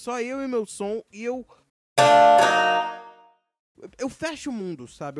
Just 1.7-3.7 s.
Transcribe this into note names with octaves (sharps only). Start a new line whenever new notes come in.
A3 D4 F4
F#3 A#3 D#4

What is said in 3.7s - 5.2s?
eu fecho o mundo, sabe?